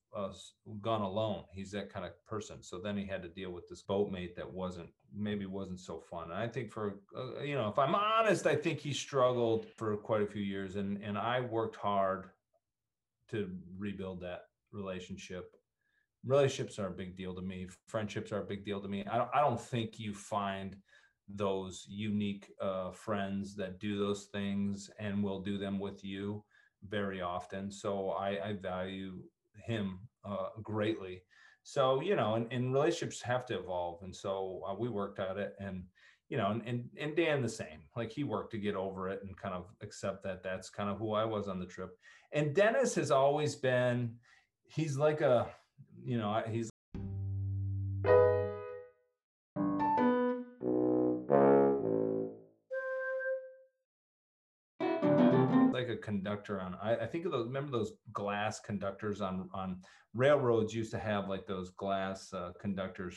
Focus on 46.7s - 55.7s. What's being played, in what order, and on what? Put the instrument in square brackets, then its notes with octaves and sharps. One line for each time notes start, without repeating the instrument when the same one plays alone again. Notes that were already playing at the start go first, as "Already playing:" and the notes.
[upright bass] G2
[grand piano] G#4 B4 D#5
[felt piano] G1
A5
B3
[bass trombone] B1
C#2
A1
[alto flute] C5
[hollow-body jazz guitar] E4 F#4
A2 D3 F#3 D4
F#3 B3 D4 E4 F4
C3 E3 G4 A4
E2 A#3 C4